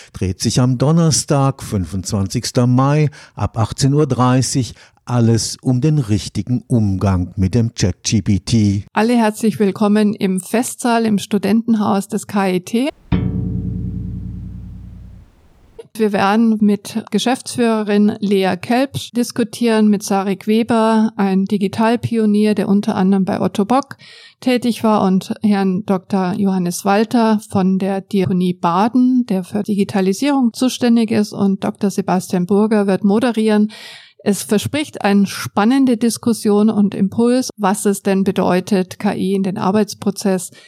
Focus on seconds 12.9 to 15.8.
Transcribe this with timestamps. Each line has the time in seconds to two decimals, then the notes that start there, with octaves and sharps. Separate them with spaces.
13.12 A#1 F#2 B2 D3